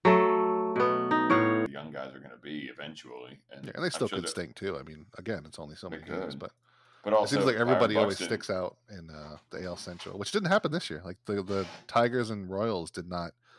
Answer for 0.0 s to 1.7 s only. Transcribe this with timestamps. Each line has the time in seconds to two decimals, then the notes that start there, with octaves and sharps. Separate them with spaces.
0.05 F#3 A3 A4
0.76 B2 B3
1.11 D#4
1.30 A2 C#5 F5 F#5